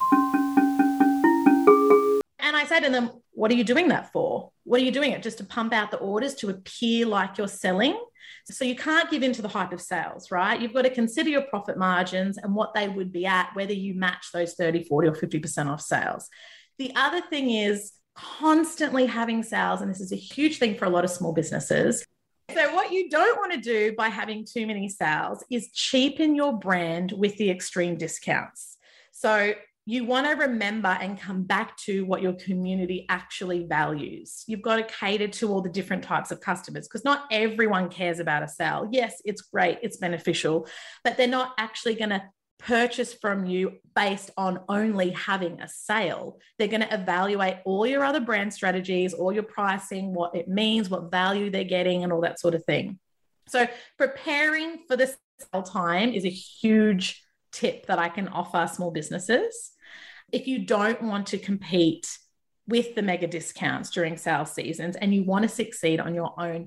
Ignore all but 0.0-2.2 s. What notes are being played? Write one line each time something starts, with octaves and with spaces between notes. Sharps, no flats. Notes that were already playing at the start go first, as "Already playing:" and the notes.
Already playing: C6
C#4
C#4
C#4
C#4
C#4
E4
C#4
G#4
G#4